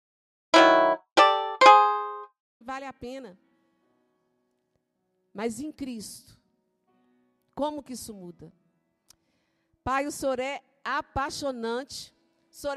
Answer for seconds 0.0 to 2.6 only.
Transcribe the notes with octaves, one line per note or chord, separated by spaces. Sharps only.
D#3 F#3 E4
G4 A4 D5
G#4 C5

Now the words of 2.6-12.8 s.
vale a pena. Mas em Cristo, como que isso muda? Pai, o Senhor é apaixonante, o Senhor